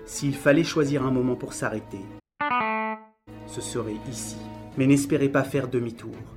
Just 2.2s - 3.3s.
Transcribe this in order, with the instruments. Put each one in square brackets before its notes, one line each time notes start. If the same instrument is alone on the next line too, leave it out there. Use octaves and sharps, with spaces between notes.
[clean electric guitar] D4
B3
A3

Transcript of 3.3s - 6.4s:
ce serait ici. Mais n'espérez pas faire demi-tour.